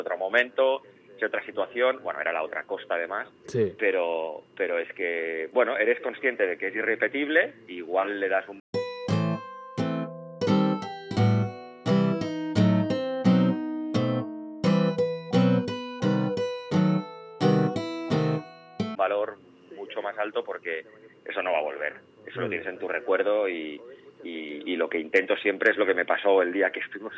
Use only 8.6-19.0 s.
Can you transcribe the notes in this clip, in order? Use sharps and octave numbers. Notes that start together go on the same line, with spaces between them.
B4
A2 E3 A3 C5
E3 A3 C4
B4
D#3 G3 C4 A4
G4
E4
A2 G3 B3 F#4
C3 E3 G3 E4
D#4
A2 F#3 A3 D#4
C4
B2 F#3 C4 D#4
B2 A3 C4
E3 G3 C4 B4
B4
B2 F#3 C4 B4
B4
C3 D#3 G3 B3 B4
B4
D#3 F#3 A3 A4
C3 D#3 G3 B3 F#4
E4
C3 D#3 A3 C4 F#4
A3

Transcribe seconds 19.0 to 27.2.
valor mucho más alto porque eso no va a volver eso lo Mm. tienes en tu recuerdo y, y, y lo que intento siempre es lo que me pasó el día que estuvimos